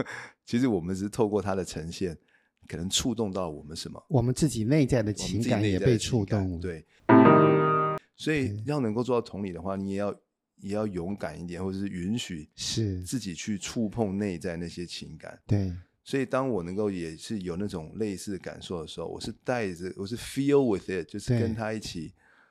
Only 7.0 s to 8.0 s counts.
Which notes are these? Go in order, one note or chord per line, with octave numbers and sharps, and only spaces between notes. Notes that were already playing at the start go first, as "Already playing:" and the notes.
A2 C3
D#3 G3